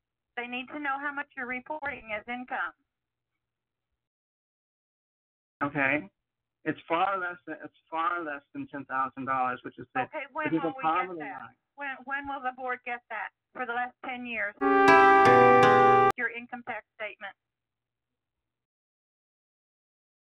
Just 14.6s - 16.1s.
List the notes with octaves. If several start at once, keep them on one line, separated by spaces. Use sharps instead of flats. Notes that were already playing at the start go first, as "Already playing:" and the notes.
Already playing: G#3 C#4 G4
E4
B2
G#3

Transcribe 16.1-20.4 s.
Your income tax statement.